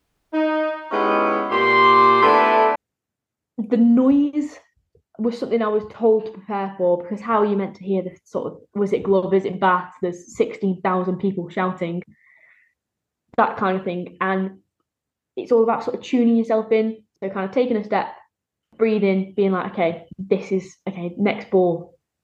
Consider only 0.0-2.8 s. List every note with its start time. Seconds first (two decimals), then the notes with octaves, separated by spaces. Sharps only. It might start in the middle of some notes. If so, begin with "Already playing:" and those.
0.33 D#4
0.91 G#3 B3 C#4 D#4 E4 G4
1.50 A#2 G4 D5 C6
2.22 A3 B3 D4 E4 A4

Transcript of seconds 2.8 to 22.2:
the noise was something I was told to prepare for because how are you meant to hear the sort of was it glove, is it bat? There's sixteen thousand people shouting, that kind of thing, and it's all about sort of tuning yourself in. So kind of taking a step, breathing, being like, okay, this is okay, next ball,